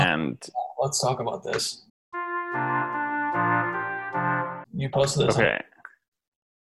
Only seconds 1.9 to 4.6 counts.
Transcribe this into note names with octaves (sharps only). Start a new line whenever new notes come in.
F4
C3 A#3 D4
D4
A#2 F3 D4 F4
G4
C3 F3 D4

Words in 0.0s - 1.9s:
and let's talk about this.